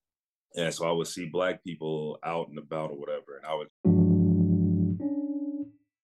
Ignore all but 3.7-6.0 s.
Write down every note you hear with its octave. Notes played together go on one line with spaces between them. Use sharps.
G2 E3 F3 G#3 D4 F#4
C#4 D4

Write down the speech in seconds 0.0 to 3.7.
and so I would see black people out and about or whatever, and I would